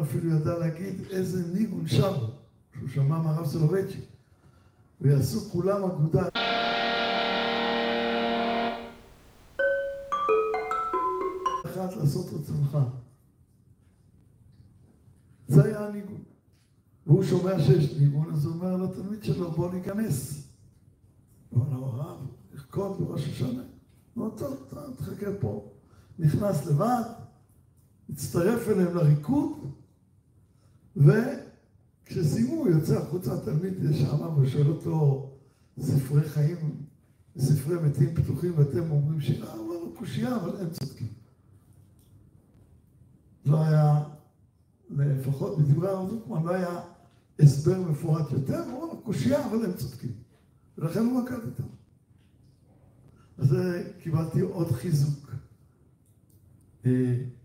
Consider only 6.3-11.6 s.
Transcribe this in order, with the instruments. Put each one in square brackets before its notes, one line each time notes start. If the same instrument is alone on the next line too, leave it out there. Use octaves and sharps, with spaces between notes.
[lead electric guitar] G3 A#3
[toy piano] C#5
D6
A4
F#5
E6
F#4
G4
C6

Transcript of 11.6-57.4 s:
אחת לעשות רצונך. זה היה הניגון. והוא שומע שיש ניגון, אז הוא אומר לתלמיד שלו, בוא ניכנס. הוא אומר לו, לרקוד בראש השנה. הוא אומר, טוב, תחכה פה. נכנס לבד, הצטרף אליהם לריקוד, וכשסיימו יוצא החוצה, התלמיד שם ושואל אותו, ספרי חיים, ספרי מתים פתוחים ואתם אומרים שירה, הוא אומר לו קושייה, אבל הם צודקים. לא היה, לפחות בדברי הרב דרוקמן, לא היה הסבר מפורט יותר, הוא אומר לו קושייה, אבל הם צודקים. ולכן הוא רקד איתם. אז קיבלתי עוד חיזוק. אה,